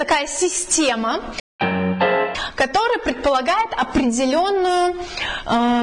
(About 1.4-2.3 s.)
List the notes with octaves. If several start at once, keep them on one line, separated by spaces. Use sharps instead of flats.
F#2 F#3 G5
G#4 C5 E5 F5 A5